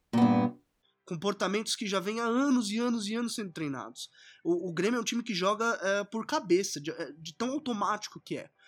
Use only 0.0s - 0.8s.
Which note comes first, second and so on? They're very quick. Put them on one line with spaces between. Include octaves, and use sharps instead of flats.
A#2 B3 G2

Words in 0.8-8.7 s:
Comportamentos que já vêm há anos e anos e anos sendo treinados. O, o Grêmio é um time que joga é, por cabeça, de, é, de tão automático que é.